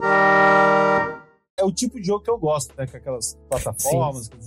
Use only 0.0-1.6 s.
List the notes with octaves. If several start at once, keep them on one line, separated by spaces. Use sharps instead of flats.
D#3 G3 G4 A#4 A#5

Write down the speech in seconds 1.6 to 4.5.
É o tipo de jogo que eu gosto, né? Com aquelas plataformas.